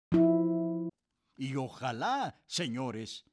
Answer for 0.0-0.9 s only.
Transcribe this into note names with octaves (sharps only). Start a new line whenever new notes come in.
F3 E4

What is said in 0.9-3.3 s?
Y ojalá, señores,